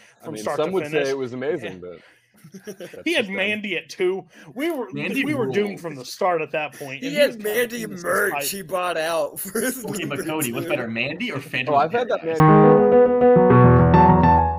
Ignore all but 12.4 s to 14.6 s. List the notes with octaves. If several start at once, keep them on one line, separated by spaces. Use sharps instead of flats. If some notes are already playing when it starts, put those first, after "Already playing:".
Already playing: D#3
G#3
B3
B3
B3
B3
B3
F#3
B2
E2
E2
F#3 A5
E2 A#5
E2 A5
G#5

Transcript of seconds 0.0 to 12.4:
I from mean, start some to would finish. say it was amazing, but he had just them. Mandy at two. We were Mandy we were ruled. doomed from the start at that point. He had was Mandy in this merch he bought out for his Okay, but Cody, what's better, Mandy or Phantom? Oh, I've had that Mandy